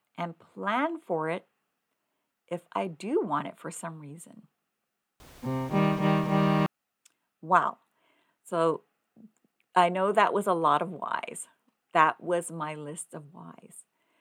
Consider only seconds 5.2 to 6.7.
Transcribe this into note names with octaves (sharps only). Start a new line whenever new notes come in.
C3
D#3 G3
D#3 G3
D#3 G3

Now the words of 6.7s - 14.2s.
Wow. So I know that was a lot of whys. That was my list of whys.